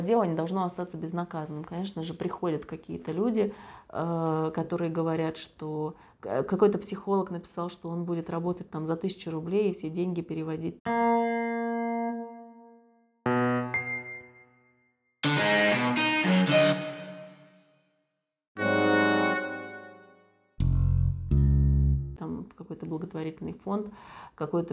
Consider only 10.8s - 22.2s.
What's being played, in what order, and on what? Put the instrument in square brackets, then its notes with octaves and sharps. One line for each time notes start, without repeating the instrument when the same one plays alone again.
[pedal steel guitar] A#3
[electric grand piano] B2
C7
[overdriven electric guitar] D3
G#3 D#4
B2
D#4
F#2 F#3
D3 D#5
[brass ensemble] G#2 [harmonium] F#3 G3 C4 [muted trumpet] F#4
[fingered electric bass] F1
C#2